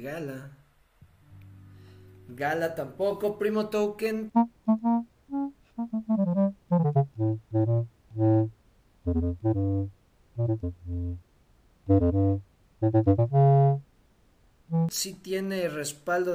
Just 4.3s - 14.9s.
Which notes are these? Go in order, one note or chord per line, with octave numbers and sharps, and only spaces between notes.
A#3
A3
A#3
C#4
A#3
A3
A3
G3
F3
G3
F3
E3
D3
C#3
A2
A2
A#2
A2
F2
E2
F2
A2
G2
A#2
A2
F2
F2
G2
F2
G2
A2
A2
G2
A#2
C#3
E3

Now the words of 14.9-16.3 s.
sí tiene respaldo